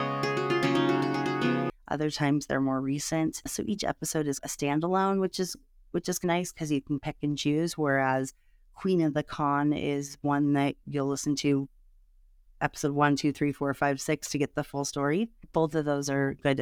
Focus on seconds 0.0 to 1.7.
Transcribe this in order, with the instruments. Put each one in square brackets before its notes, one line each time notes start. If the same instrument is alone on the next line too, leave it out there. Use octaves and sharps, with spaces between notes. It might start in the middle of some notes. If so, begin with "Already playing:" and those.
Already playing: [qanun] C#3 G#3 B3 C#5 D#5
G#4
F#4
F4
C#3 F#3 A#3 C#4
D#4
F#4
F#4
G#4
F#4
C#3 F3 B3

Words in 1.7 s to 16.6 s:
Other times they're more recent. So each episode is a standalone, which is which is nice because you can pick and choose. Whereas Queen of the Con is one that you'll listen to episode one, two, three, four, five, six to get the full story. Both of those are good.